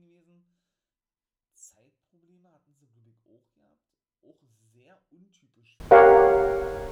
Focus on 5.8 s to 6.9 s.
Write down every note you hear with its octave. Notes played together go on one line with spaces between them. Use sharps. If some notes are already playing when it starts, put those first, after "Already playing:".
G4 A#4 C#5 F5 F#5